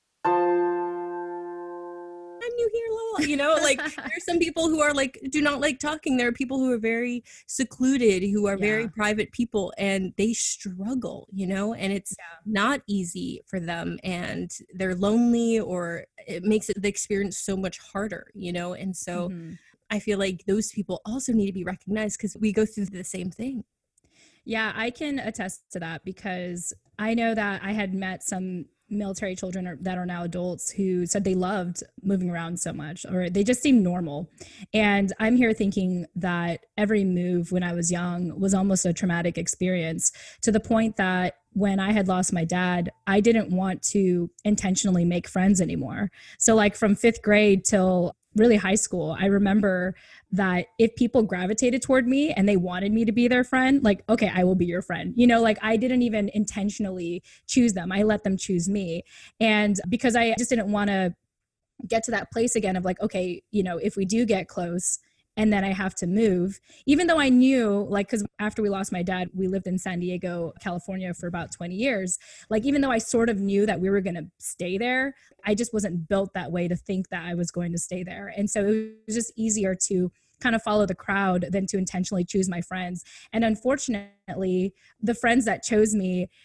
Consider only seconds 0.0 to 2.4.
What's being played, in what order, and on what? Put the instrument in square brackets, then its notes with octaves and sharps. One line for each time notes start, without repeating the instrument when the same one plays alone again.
[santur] F3 C5 A5